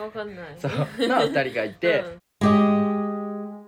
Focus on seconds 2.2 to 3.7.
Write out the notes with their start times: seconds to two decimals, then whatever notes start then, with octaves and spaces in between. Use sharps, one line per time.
2.41 G#3 G4 D#5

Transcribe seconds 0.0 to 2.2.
わかんない。そうの 2人がいて、うん。